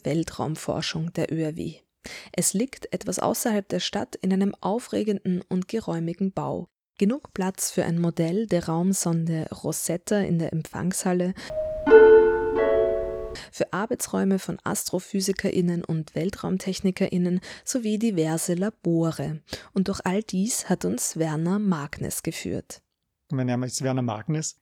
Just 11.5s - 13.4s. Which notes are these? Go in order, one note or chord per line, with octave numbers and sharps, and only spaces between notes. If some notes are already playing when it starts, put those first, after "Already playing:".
Already playing: D#5
D4 F4 A4
F#4 A4 C#5 E5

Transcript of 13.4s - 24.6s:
für Arbeitsräume von AstrophysikerInnen und WeltraumtechnikerInnen sowie diverse Labore. Und durch all dies hat uns Werner Magnes geführt. Mein Name ist Werner Magnes.